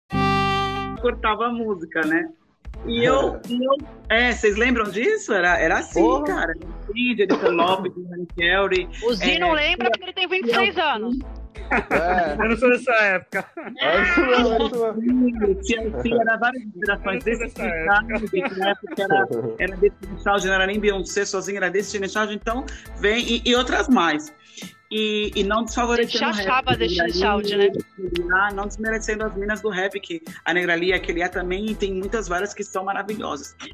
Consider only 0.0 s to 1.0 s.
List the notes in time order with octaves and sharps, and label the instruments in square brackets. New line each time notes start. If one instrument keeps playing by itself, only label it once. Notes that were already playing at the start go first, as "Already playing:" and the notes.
[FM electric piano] G1 G2 D3 G3 C4 [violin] G4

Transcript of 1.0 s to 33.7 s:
e cortava a música, né? E eu, eu, é, vocês lembram disso? Era, era assim, Porra. cara. Sim, Jennifer Lopez, Rani Kelly. O Zi é, não lembra porque ele tem 26 anos. É. Eu não sou dessa época. É. Tinha, era várias gerações desse época era, era Destiny Child, não era nem Beyoncé sozinha, era Destiny Child, então vem, e, e outras mais e, e não desfavorecendo. Destiny Child, né? Ah, não desmerecendo as minas do rap, que a Negrali, a Kelia também, e tem muitas várias que são maravilhosas.